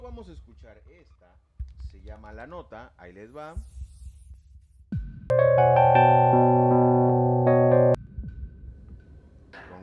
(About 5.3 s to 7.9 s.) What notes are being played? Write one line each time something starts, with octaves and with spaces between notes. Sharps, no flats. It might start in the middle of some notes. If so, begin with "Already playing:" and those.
Already playing: B2 C5 D5
C#5 D#5
B2 F#5 G#5
G5 A5
B2 G5 A5
B2
B2
B2
B2 C#5 D#5
C5 D5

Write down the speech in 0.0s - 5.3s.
vamos a escuchar esta, se llama La Nota, ahí les va.